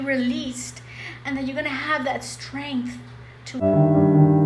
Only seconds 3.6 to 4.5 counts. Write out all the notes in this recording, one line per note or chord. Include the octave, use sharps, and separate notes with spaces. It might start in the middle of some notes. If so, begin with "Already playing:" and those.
Already playing: G2 E5
D#3
G2
D#3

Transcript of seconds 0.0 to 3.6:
released and that you're going to have that strength to